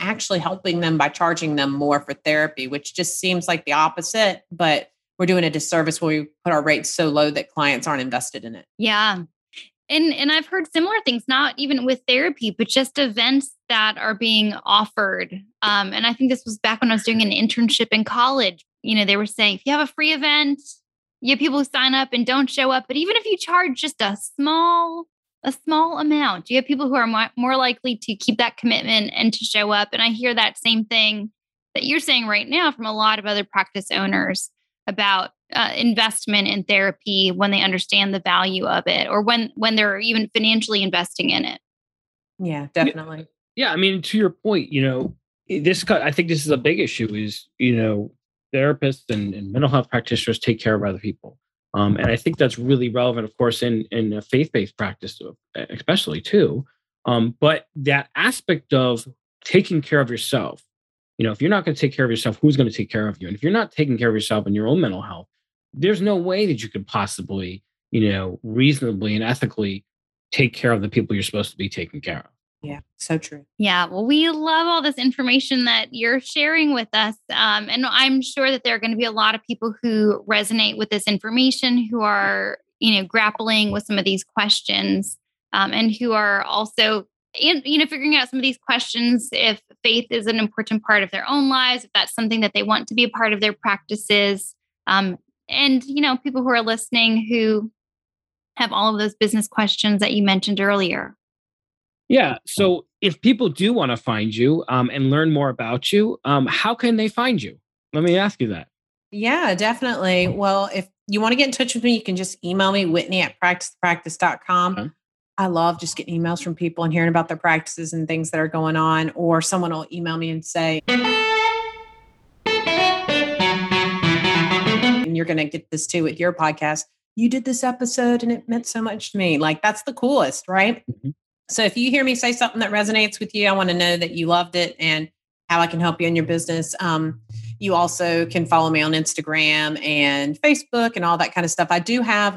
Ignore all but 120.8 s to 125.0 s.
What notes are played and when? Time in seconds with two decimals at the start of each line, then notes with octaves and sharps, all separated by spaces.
120.89 B3
121.04 A4
122.47 A4
122.67 E4
122.78 F#4
123.09 D4
123.40 F#3
123.72 F#3
124.03 E3
124.24 F#3
124.35 E3
124.51 F#3
124.67 A3
124.83 B3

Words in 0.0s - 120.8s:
actually helping them by charging them more for therapy, which just seems like the opposite. But we're doing a disservice when we put our rates so low that clients aren't invested in it. Yeah. And and I've heard similar things, not even with therapy, but just events that are being offered. Um, and I think this was back when I was doing an internship in college. You know, they were saying if you have a free event, you have people who sign up and don't show up but even if you charge just a small a small amount you have people who are more likely to keep that commitment and to show up. And i hear that same thing that you're saying right now from a lot of other practice owners about uh, investment in therapy when they understand the value of it or when when they're even financially investing in it. Yeah definitely. Yeah, yeah i mean to your point you know this i think this is a big issue is you know therapists and, and mental health practitioners take care of other people. Um, and I think that's really relevant, of course, in in a faith based practice, especially too. Um, but that aspect of taking care of yourself, you know, if you're not going to take care of yourself, who's going to take care of you? And if you're not taking care of yourself and your own mental health, there's no way that you could possibly, you know, reasonably and ethically take care of the people you're supposed to be taking care of. Yeah, so true. Yeah, well, we love all this information that you're sharing with us. Um, and I'm sure that there are going to be a lot of people who resonate with this information, who are, you know, grappling with some of these questions, um, and who are also, you know, figuring out some of these questions if faith is an important part of their own lives, if that's something that they want to be a part of their practices. Um, and, you know, people who are listening who have all of those business questions that you mentioned earlier. Yeah. So if people do want to find you um, and learn more about you, um, how can they find you? Let me ask you that. Yeah, definitely. Well, if you want to get in touch with me, you can just email me, Whitney at practicepractice.com. Okay. I love just getting emails from people and hearing about their practices and things that are going on. Or someone will email me and say,